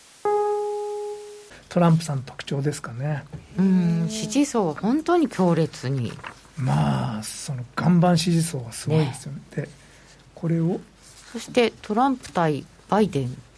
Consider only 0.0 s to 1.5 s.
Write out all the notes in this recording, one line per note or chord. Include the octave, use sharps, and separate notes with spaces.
G#4